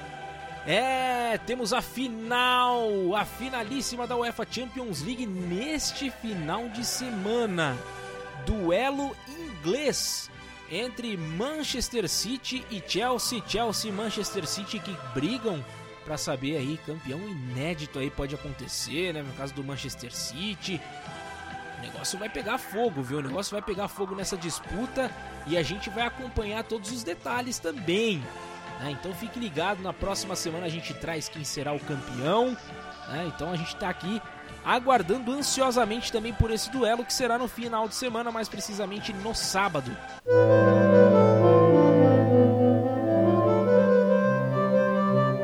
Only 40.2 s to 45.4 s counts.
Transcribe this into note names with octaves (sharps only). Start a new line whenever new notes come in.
A2 B4
C5
G3
B4
C5
A2
B4
A2 A4
E3 F4
A2 D4
A2 C4
A2 B3
A2 B3
A2 C4
E4
G3
F4
G3
A4
G3 B4
C5
B4
G3
C5
C3
G3 D5
C5
G3
D5
C3
D5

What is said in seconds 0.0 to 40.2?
É, temos a final, a finalíssima da UEFA Champions League neste final de semana. Duelo inglês entre Manchester City e Chelsea. Chelsea e Manchester City que brigam para saber aí, campeão inédito aí pode acontecer, né? No caso do Manchester City. O negócio vai pegar fogo, viu? O negócio vai pegar fogo nessa disputa e a gente vai acompanhar todos os detalhes também. Né? Então fique ligado, na próxima semana a gente traz quem será o campeão. Né? Então a gente está aqui aguardando ansiosamente também por esse duelo que será no final de semana, mais precisamente no sábado.